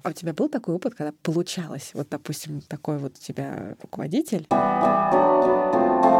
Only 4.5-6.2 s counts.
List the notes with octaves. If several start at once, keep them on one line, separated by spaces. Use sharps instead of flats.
E3 G3 B3
E3 G3 B3
F#3 B3 D4
F#3 B3 D4
F3 A3 C4 F4
F3 A3 C4 F4